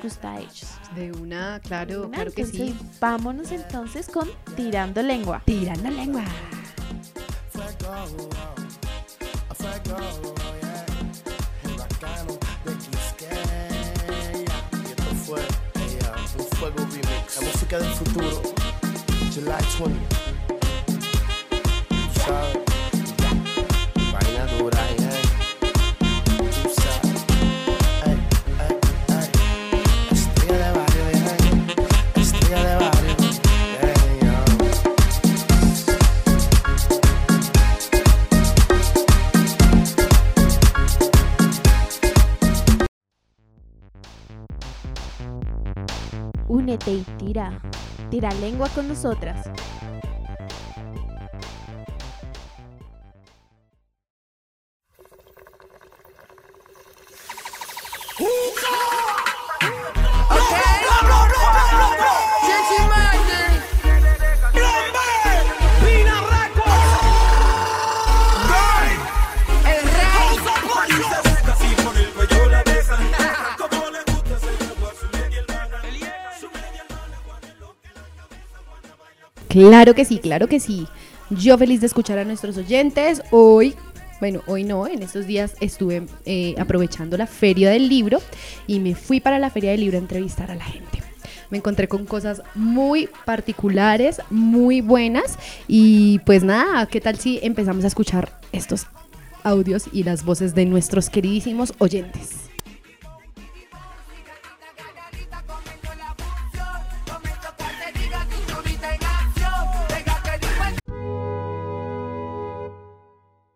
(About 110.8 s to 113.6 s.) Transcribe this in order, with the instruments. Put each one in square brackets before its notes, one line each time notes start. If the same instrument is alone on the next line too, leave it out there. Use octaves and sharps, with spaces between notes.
[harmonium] E2 G#4 B4 [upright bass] G2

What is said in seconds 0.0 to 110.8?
gusta a ellos. De una, claro, Una, claro que sí. entonces, Vámonos entonces con Tirando Lengua. Tirando lengua. de. La música del futuro, July 20. Únete y tira. Tira lengua con nosotras. Claro que sí, claro que sí. Yo feliz de escuchar a nuestros oyentes. Hoy, bueno, hoy no, en estos días estuve eh, aprovechando la feria del libro y me fui para la feria del libro a entrevistar a la gente. Me encontré con cosas muy particulares, muy buenas y pues nada, ¿qué tal si empezamos a escuchar estos audios y las voces de nuestros queridísimos oyentes?